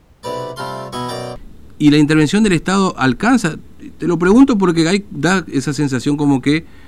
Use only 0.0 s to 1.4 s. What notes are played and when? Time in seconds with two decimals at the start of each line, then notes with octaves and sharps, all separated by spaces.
0.23 B1 C3 B4 D5
0.56 C3 G3 A3 F4 C6
0.93 B2 E3 E4 D#5 C#6
1.08 F#2 B2 D5 G5 D6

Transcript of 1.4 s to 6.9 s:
y la intervención del Estado alcanza. Te lo pregunto porque hay, da esa sensación como que